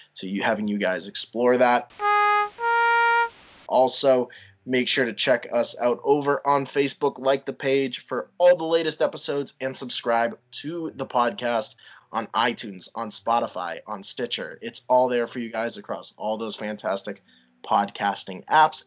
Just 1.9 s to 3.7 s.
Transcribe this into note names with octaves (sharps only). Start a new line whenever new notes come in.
G#4
A#4